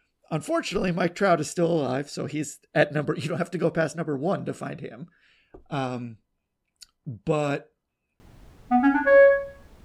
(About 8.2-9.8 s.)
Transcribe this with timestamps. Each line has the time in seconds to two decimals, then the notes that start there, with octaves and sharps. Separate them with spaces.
8.71 B3
8.83 C#4
8.94 D4
9.06 C#5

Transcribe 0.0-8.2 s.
Unfortunately, Mike Trout is still alive, so he's at number, you don't have to go past number one to find him. Um, but